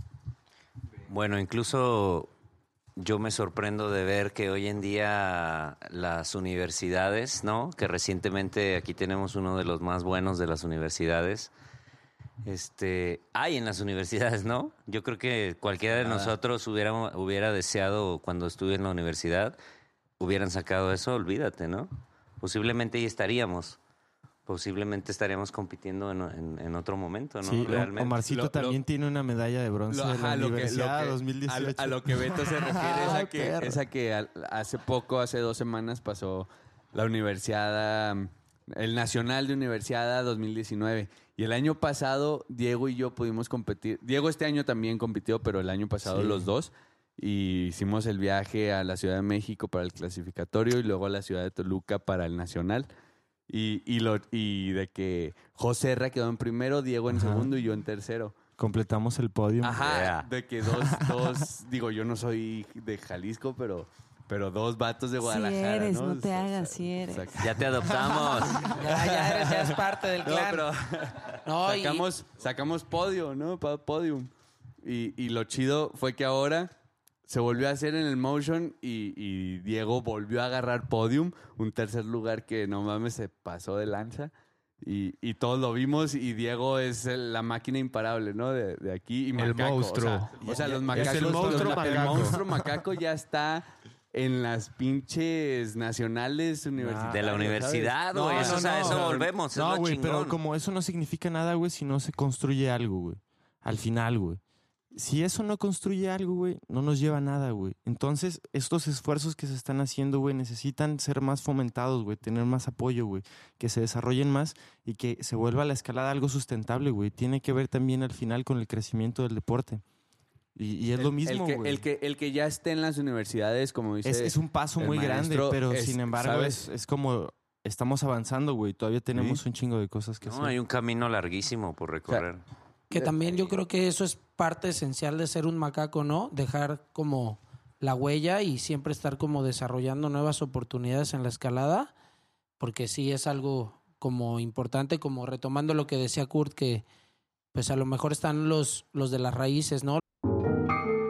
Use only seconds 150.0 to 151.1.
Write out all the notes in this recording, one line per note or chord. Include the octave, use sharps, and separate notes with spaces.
F#2 A2 G3 A3
D#3 A3 B3 A#4
G5 D6 D#6 C7 C#7
A3 A4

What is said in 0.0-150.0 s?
Bueno, incluso yo me sorprendo de ver que hoy en día las universidades, ¿no? Que recientemente aquí tenemos uno de los más buenos de las universidades. Este, hay en las universidades, ¿no? Yo creo que cualquiera de nosotros hubiera, hubiera deseado cuando estuve en la universidad, hubieran sacado eso, olvídate, ¿no? Posiblemente ahí estaríamos. Posiblemente estaríamos compitiendo en, en- en otro momento, ¿no? sí, Realmente. Omarcito Lo- lo- también tiene una medalla de bronce Lo- de la lo que- lo Universidad que- 2018. A, a lo que Beto se refiere es Ay, a que, perro. es a que al- hace poco, hace dos semanas, pasó la Universidad, el Nacional de Universidad 2019. Y el año pasado, Diego y yo pudimos competir. Diego este año también compitió, pero el año pasado Sí. los dos. Y hicimos el viaje a la Ciudad de México para el clasificatorio y luego a la Ciudad de Toluca para el Nacional. Y, y, lo, y de que José Herra quedó en primero, Diego en Ajá. segundo y yo en tercero. Completamos el podio. Ajá, Yeah. de que dos, dos, digo, yo no soy de Jalisco, pero pero dos vatos de Si Guadalajara, eres, ¿no? no te O sea, hagas, si eres. Ya te adoptamos. Ya, ya eres, ya es parte del No, clan. pero No, y- sacamos, podio, ¿no? Podium. Y, y lo chido fue que ahora se volvió a hacer en el motion y, y Diego volvió a agarrar podium, un tercer lugar que no mames se pasó de lanza. Y, y todos lo vimos y Diego es el- la máquina imparable, ¿no? De, de aquí. Y El monstruo. O sea, o sea, los Es macacos. el los monstruo el macaco. monstruo macaco ya está en las pinches nacionales universitarias. De la ¿sabes? universidad, güey. eso, o sea, eso volvemos. No, güey, pero como eso no significa nada, güey, si no se construye algo, güey. Al final, güey. Si eso no construye algo, güey, no nos lleva a nada, güey. Entonces, estos esfuerzos que se están haciendo, güey, necesitan ser más fomentados, güey, tener más apoyo, güey, que se desarrollen más y que se vuelva la escalada algo sustentable, güey. Tiene que ver también al final con el crecimiento del deporte. Y, y es lo mismo, el que, el que el que ya esté en las universidades, como dice. Es, es un paso el muy grande, pero es- sin embargo es, es como estamos avanzando, güey. Todavía tenemos Sí. un chingo de cosas que No, hacer. hay un camino larguísimo por recorrer. Que también yo creo que eso es parte esencial de ser un macaco, ¿no? Dejar como la huella y siempre estar como desarrollando nuevas oportunidades en la escalada, porque sí es algo como importante, como retomando lo que decía Kurt, que pues a lo mejor están los, los de las raíces, ¿no?